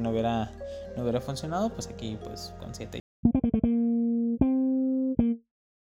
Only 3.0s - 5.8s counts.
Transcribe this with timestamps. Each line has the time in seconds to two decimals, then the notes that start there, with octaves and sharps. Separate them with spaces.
3.25 A#3
3.35 C4
3.44 A#3
3.54 A3
3.64 A#3
4.41 C4
5.19 A#3